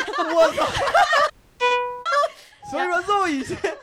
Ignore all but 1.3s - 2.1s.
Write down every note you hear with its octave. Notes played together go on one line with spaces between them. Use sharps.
B4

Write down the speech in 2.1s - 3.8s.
所以说，这么一些